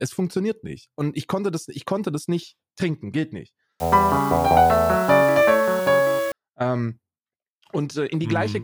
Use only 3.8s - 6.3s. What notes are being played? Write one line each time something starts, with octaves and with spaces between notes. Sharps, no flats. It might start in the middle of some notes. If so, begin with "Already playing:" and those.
Already playing: E2
G3 B5
C#3
E2
G5
E2
F#5
A3 E5
F#3
C#3 D5
E4
D5
A3 C#5
F#3
C#3 C#5
E4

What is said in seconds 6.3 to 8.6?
Ähm, und äh, in die gleiche Mhm.